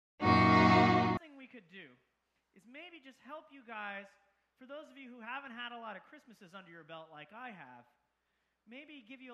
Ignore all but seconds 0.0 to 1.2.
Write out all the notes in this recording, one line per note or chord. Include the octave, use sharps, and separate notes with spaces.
F#2 A#2 D#4 F#4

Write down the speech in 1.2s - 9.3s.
thing we could do is maybe just help you guys, for those of you who haven't had a lot of Christmases under your belt like I have, maybe give you